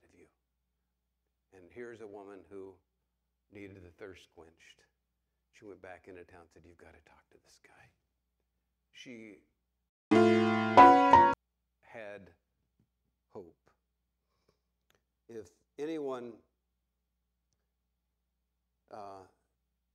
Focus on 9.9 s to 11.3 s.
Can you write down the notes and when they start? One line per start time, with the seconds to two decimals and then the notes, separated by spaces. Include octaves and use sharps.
10.11 A2 F4
10.77 C#4 B4 C#5 F#5 B5
11.13 A#5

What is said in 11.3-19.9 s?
had hope. If anyone uh,